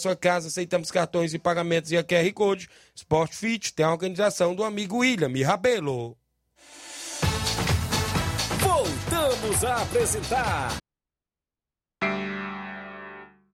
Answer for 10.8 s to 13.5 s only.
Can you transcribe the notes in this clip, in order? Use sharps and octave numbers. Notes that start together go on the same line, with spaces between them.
D2 G3 E5 C7 D7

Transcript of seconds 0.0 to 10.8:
sua casa, aceitamos cartões e pagamentos e a QR Code. Sport Fit tem a organização do amigo William Rabelo. Voltamos a apresentar